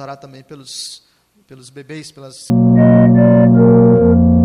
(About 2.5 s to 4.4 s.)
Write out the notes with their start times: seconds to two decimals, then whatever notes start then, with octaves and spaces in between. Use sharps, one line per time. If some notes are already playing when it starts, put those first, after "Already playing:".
Already playing: B2 F#3 A#3
2.77 D#5
3.16 D5
3.56 A#4
3.96 F2 F3 A#3